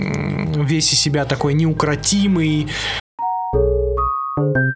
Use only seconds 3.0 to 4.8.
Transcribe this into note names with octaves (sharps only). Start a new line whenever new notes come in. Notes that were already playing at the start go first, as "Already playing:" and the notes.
F#5 A#5
B1 G#4 A4 C#5
C#6 D#6
D3 G#4 C5
C3 G6